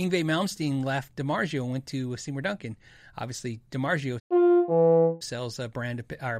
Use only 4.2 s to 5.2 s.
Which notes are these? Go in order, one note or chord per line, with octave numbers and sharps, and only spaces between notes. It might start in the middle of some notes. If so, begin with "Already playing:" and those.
F4
E3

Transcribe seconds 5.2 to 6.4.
sells a brand of, or